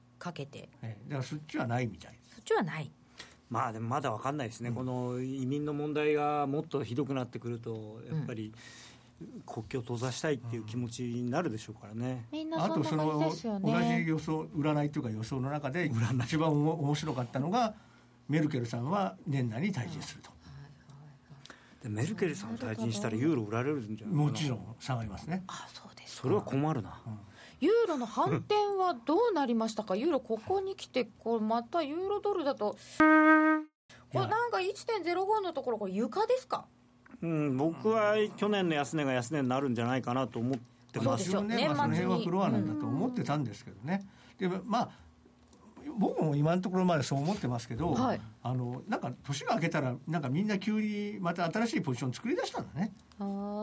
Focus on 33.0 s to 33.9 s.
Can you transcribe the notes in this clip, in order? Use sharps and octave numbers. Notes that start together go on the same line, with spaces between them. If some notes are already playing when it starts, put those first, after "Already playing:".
Already playing: D#4